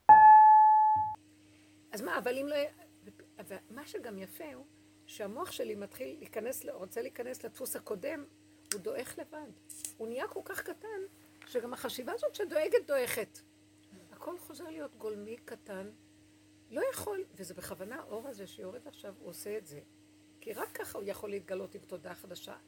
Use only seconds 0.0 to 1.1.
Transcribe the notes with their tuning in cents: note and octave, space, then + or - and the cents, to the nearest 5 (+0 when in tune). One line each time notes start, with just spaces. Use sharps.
A5 -35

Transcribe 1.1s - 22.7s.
אז מה, אבל אם לא... ומה שגם יפה הוא שהמוח שלי מתחיל להיכנס, רוצה להיכנס לדפוס הקודם, הוא דועך לבד. הוא נהיה כל כך קטן, שגם החשיבה הזאת שדואגת דועכת. הכל חוזר להיות גולמי קטן, לא יכול, וזה בכוונה האור הזה שיורד עכשיו, הוא עושה את זה. כי רק ככה הוא יכול להתגלות עם תודעה חדשה.